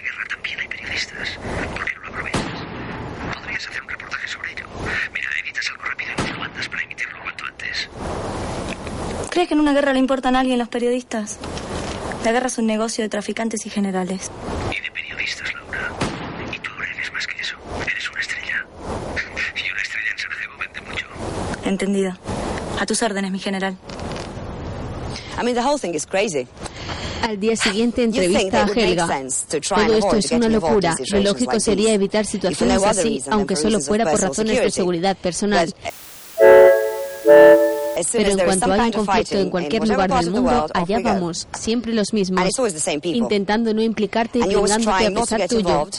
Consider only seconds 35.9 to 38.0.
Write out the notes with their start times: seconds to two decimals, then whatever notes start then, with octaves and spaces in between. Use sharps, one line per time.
36.38 F#4 A4 C#5 E5
37.23 E4 A4 D5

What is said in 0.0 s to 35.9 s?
guerra también hay periodistas. ¿Por qué no lo aprovechas? Podrías hacer un reportaje sobre ello. Mira, editas algo rápido y me lo mandas para emitirlo cuanto antes. ¿Crees que en una guerra le importan a alguien los periodistas? La guerra es un negocio de traficantes y generales. Y de periodistas, Laura. Y tú ahora eres más que eso. Eres una estrella. Y una estrella en Sarajevo vende mucho. Entendido. A tus órdenes, mi general. I mean, the whole thing is crazy. Al día siguiente entrevista a Helga. Todo esto es una locura. Lo lógico sería evitar situaciones así, aunque solo fuera por razones de seguridad personal.